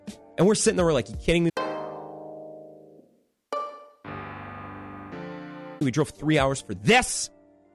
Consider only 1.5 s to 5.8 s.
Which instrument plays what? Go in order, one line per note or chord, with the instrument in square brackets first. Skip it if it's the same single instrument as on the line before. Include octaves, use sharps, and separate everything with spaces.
[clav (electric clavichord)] D#2 G#2 D3 [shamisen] C5
[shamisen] D5
[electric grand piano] G1 D2 G2
D3 F3 C4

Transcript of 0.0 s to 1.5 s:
And we're sitting there, we're like, you kidding me?